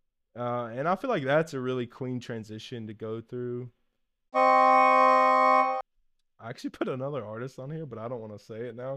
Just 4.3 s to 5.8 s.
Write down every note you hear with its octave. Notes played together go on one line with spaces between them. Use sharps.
C4 D#5 C#6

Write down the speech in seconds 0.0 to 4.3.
Uh, and I feel like that's a really clean transition to go through.